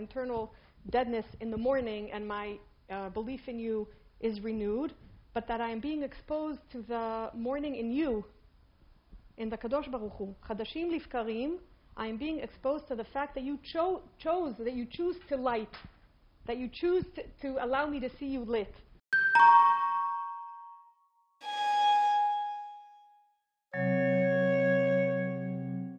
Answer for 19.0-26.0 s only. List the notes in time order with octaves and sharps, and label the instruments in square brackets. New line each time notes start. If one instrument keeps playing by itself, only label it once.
[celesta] G6
A#5 C#6
[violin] G#5
[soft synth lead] C3 [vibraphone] F#3 [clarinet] C#5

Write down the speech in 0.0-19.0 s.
internal deadness in the morning, and my uh, belief in you is renewed, but that I am being exposed to the morning in you, in the Kadosh Baruch Hu. חדשים lifkarim." I am being exposed to the fact that you cho- chose, that you choose to light, that you choose to, to allow me to see you lit.